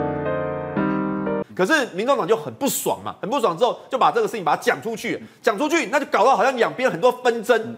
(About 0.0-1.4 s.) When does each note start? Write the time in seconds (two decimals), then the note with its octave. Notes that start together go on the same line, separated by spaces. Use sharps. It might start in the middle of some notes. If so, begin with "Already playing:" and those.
Already playing: F2 D3 A3 D#4 A#4 D5
0.25 C5 D#5
0.76 D#3 G3 C4 D#4
1.26 A#4 D5